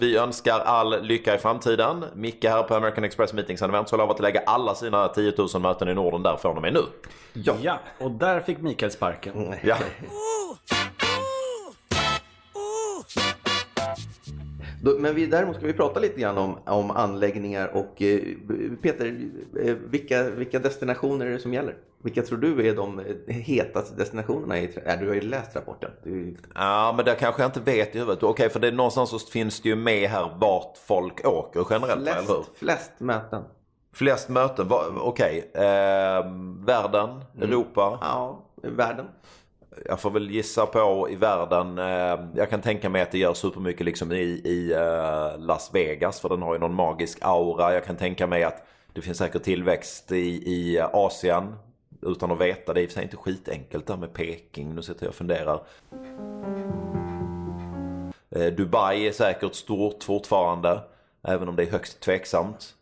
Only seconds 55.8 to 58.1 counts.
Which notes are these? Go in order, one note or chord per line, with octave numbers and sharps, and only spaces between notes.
C4
G#3
G3
F2
F2
F2
F3
C#4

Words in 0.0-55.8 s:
Vi önskar all lycka i framtiden. Micke här på American Express Meetings and Events har lovat att lägga alla sina 10 000 möten i Norden där från och med nu. Ja. Ja, och där fick Mikael sparken. Ja, men vi, däremot ska vi prata lite grann om, om anläggningar och eh, Peter, eh, vilka, vilka destinationer är det som gäller? Vilka tror du är de eh, hetaste destinationerna? I, äh, du har ju läst rapporten. Du, ja men det kanske jag inte vet i huvudet. Okej, för det är någonstans så finns det ju med här vart folk åker generellt, eller hur? flest, flest möten. Flest möten, okej. Eh, världen, Europa. Ja, världen. Jag får väl gissa på i världen. Eh, jag kan tänka mig att det gör supermycket liksom i, i eh, Las Vegas. För den har ju någon magisk aura. Jag kan tänka mig att det finns säkert tillväxt i, i Asien. Utan att veta. Det är i och för sig inte skitenkelt där med Peking. Nu sitter jag och funderar.